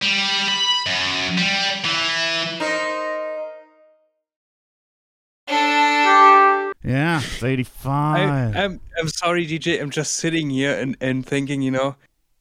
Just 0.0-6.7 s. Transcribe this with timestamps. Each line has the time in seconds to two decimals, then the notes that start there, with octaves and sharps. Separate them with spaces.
0.03 G3
0.48 B5
0.86 F#2
1.38 G3
1.85 E3
2.60 D#4 A#4 C5
5.48 D4 A4
6.06 G4